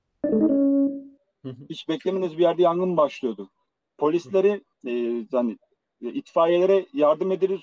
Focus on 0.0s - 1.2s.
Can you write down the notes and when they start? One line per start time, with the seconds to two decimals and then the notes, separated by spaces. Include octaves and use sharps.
0.24 D4
0.32 A3
0.41 D#4
0.49 C#4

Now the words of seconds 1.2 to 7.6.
Hiç beklemediğiniz bir yerde yangın başlıyordu. Polisleri e, yani e, itfaiyelere yardım ederiz.